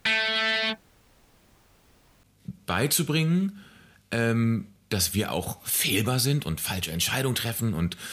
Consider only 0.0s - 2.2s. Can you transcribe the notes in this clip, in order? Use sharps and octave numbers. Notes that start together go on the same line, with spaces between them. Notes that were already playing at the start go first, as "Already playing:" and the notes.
A3